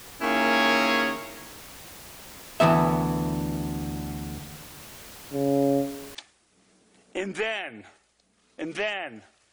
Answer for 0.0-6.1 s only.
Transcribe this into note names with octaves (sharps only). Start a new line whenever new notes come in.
D#3 A#3 C#4 E4 G#4 C#5
D2 E3 B3 E5
C#3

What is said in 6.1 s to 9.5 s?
And then, and then,